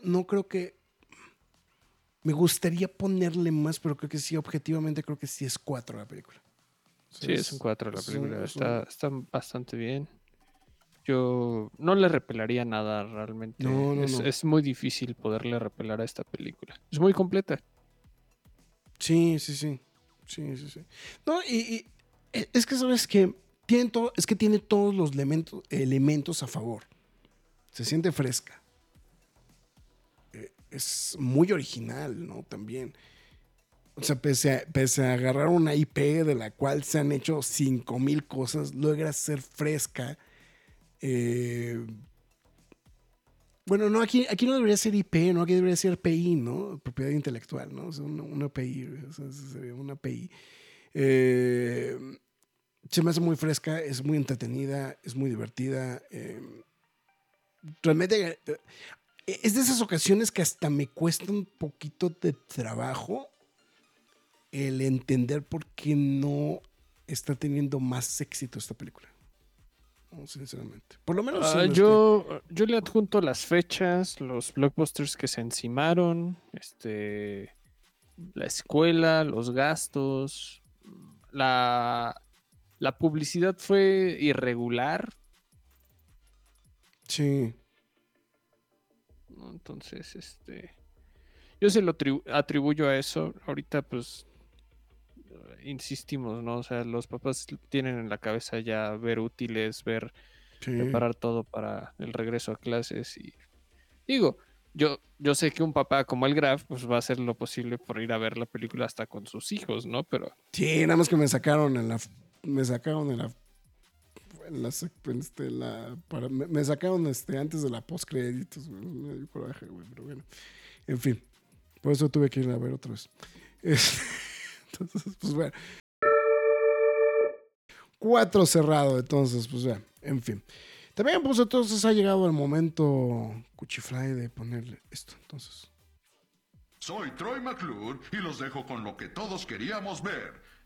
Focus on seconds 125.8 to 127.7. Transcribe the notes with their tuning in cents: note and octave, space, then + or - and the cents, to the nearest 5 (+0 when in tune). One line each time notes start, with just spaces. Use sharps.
A4 +20 D5 +0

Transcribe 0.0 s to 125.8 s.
No creo que. Me gustaría ponerle más, pero creo que sí, objetivamente, creo que sí es 4 la película. Sí, es un 4 la es un- película. es un- Está, está bastante bien. Yo no le repelaría nada realmente. No, no, es, no. es muy difícil poderle repelar a esta película. Es muy completa. Sí, sí, sí. Sí, sí, sí. No, y, y es que sabes que tienen todo, es que tiene todos los elementos, elementos a favor. Se siente fresca. Eh, Es muy original, ¿no? También. O sea, pese a, pese a agarrar una IP de la cual se han hecho 5000 cosas, logra ser fresca. Eh, bueno, no, aquí, aquí no debería ser IP, ¿no? Aquí debería ser PI, ¿no? Propiedad intelectual, ¿no? O sea, una, una PI, una PI. Eh, se me hace muy fresca, es muy entretenida, es muy divertida. eh, realmente es de esas ocasiones que hasta me cuesta un poquito de trabajo el entender por qué no está teniendo más éxito esta película. Sinceramente. Por lo menos. Ah, este- yo, yo le adjunto las fechas, los blockbusters que se encimaron, este, la escuela, los gastos, la, la publicidad fue irregular, Sí. ¿no? entonces, este, yo se lo tribu- atribuyo a eso. Ahorita, pues, insistimos, ¿no? O sea, los papás tienen en la cabeza ya ver útiles, ver Sí. preparar todo para el regreso a clases y digo, yo, yo sé que un papá como el Graf pues va a hacer lo posible por ir a ver la película hasta con sus hijos, ¿no? Pero Sí, nada más que me sacaron en la. Me sacaron en la. En la, este, la para- me, me sacaron este, antes de la postcréditos. güey, Me dio coraje, güey, pero bueno. En fin. Por eso tuve que ir a ver otra vez. Es- Entonces, pues bueno.